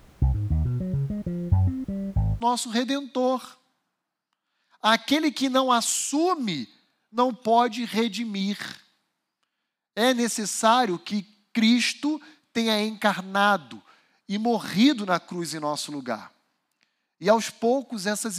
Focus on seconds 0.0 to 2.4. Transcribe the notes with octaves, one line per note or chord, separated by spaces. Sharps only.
C2
G#2
D#2
B2
F#3
C#3
G#3
F3
F#2
C4
G3
G#1